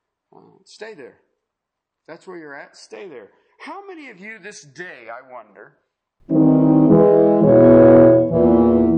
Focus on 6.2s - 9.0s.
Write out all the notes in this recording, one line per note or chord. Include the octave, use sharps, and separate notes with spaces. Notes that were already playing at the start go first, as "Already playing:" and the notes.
D#3 E3 G3 C4 D#4 E4
E3 G#3
E2 B2 B3 E4 G#4 C#5
E2 A#2 E3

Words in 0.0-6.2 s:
uh, stay there. that's where you're at, stay there. How many of you this day, I wonder,